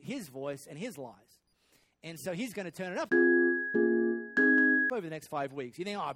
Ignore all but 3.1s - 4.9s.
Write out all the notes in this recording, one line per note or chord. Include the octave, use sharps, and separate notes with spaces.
C4 F4 G#4 G#6
A#3 C#4 F4 G#4
C4 D#4 G#4 G#6
G#6